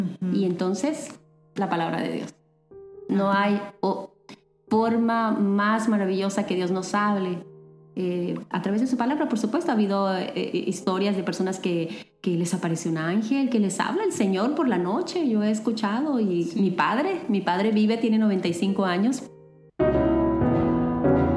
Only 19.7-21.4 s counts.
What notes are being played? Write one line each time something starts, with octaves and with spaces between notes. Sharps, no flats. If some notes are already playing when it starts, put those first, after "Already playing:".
C#2 B2 F#3 D#4 F#4
C#4 E4
A1 A2 E3 B3
E2 C#3 F#3 C#4